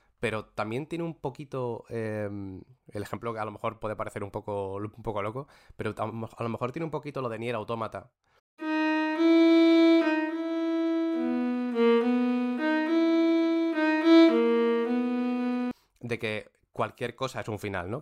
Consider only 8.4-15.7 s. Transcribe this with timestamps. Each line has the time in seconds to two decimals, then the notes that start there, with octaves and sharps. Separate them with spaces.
8.61 D#4
9.18 E4
10.03 D#4
10.32 E4
11.17 B3
11.74 A#3
12.03 B3
12.60 D#4
12.89 E4
13.74 D#4
14.03 E4
14.31 A#3
14.88 B3